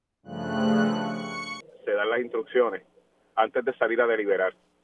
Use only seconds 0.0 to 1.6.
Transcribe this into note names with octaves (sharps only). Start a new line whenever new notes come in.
G2 C#3 F3 A3 F#6
C#6 C#7